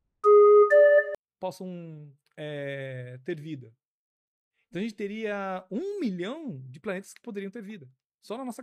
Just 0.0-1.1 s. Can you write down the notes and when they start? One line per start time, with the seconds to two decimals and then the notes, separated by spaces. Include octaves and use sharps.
0.24 G#4
0.70 D5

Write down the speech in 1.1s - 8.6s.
possam é, ter vida. Então a gente teria um milhão de planetas que poderiam ter vida, só na nossa